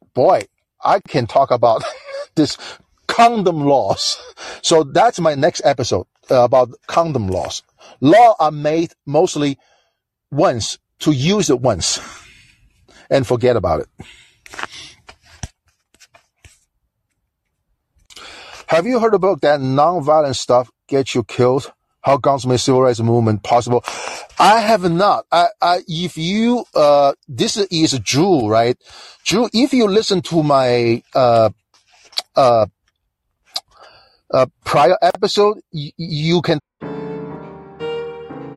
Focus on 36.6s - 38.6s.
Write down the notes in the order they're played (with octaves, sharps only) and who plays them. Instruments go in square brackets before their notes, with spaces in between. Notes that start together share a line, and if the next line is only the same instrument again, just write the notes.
[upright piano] D2 D3 F3 G#3 C#4 [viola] A4
[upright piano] D#2 D#3 G3
[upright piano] D#2 D#3 G3 [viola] A#4
[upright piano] E2 C#3 E3 A3 C4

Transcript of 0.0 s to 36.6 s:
boy, I can talk about this condom laws. So that's my next episode uh, about condom laws. Law are made mostly once to use it once and forget about it. Have you heard about that non-violent stuff get you killed? How guns make civil rights movement possible? I have not. I, I, if you, uh, this is Drew, right? Drew, if you listen to my, uh, uh, uh, prior episode, y- you can